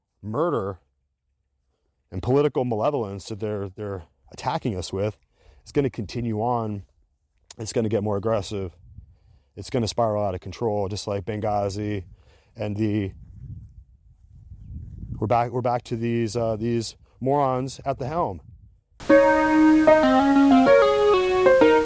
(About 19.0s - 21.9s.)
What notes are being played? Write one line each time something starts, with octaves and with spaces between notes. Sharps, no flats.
D#4 C#5
D#4 D#5
C4
C#4
C#4
C4 F5
A#4 C#5
G#4
F#4
C5
D#4 A#4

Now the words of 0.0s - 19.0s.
murder and political malevolence that they're they're attacking us with is going to continue on. It's going to get more aggressive. It's going to spiral out of control, just like Benghazi and the. We're back. We're back to these uh, these morons at the helm.